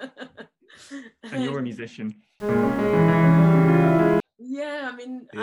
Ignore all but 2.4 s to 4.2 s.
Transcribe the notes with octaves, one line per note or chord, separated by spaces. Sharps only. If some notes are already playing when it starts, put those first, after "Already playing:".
Already playing: G#3
A#2
C#4
G#3
E3
E3
C#4
G3
C#3
F4
E4
G#3